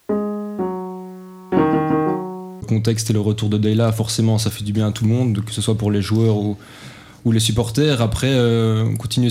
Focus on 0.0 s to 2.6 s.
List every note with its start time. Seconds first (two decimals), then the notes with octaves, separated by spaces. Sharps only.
0.09 G#3
0.59 F#3
1.52 F#3
1.57 D#3
1.73 D#3
1.90 D#3
2.06 F#3